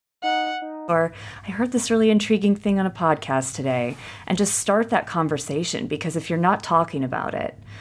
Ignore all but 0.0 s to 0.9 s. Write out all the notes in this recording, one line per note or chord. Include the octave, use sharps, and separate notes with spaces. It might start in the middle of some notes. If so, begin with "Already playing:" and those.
D#4 F#5
D#4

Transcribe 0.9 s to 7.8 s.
Or I heard this really intriguing thing on a podcast today. And just start that conversation because if you're not talking about it,